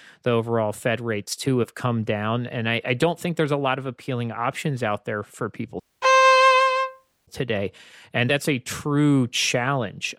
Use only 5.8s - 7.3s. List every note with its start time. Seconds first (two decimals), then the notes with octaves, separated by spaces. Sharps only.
6.03 C5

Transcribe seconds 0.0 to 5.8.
the overall Fed rates too have come down. And I, I don't think there's a lot of appealing options out there for people